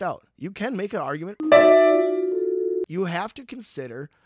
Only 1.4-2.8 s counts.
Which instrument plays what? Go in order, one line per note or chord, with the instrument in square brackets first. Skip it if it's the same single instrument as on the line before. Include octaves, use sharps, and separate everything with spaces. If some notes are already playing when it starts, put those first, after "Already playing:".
Already playing: [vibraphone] D#4
[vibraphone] F#4 [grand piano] D5 E5
[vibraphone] F4
A4